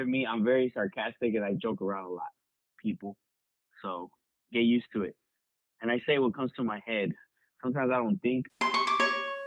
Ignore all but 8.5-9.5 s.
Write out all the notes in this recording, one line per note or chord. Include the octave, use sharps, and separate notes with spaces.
C6
C#6
D6
C#5 C#6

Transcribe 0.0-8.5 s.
of me, I'm very sarcastic and I joke around a lot, people. So get used to it. And I say what comes to my head. Sometimes I don't think,